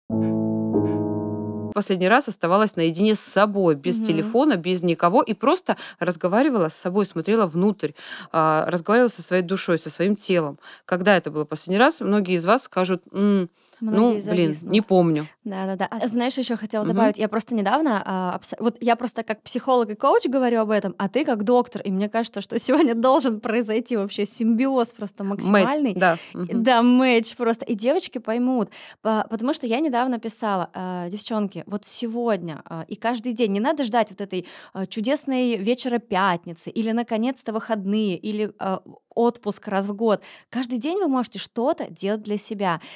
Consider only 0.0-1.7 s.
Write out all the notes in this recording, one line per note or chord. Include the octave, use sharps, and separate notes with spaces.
A2 E3 A3
G#2 E3 G#3 D#4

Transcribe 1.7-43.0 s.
последний раз оставалась наедине с собой, без угу. телефона, без никого, и просто разговаривала с собой, смотрела внутрь, а, разговаривала со своей душой, со своим телом. Когда это было последний раз, многие из вас скажут, М, ну, блин, не помню. Да-да-да. А знаешь, еще хотела добавить, я просто недавно, а, абс- вот я просто как психолог и коуч говорю об этом, а ты как доктор, и мне кажется, что сегодня должен произойти вообще симбиоз просто максимальный. да. Мгм. Да, мэч просто. И девочки поймут. По- Потому что я недавно писала, а, девчонки, вот сегодня а, и каждый день не надо ждать вот этой а, чудесной вечера пятницы или наконец-то выходные или а, отпуск раз в год. Каждый день вы можете что-то делать для себя.